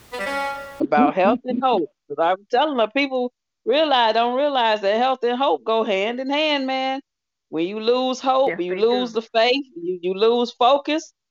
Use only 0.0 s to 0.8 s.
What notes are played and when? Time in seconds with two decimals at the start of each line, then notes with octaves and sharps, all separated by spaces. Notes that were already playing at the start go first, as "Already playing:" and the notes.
0.12 B3
0.18 G3
0.25 C#4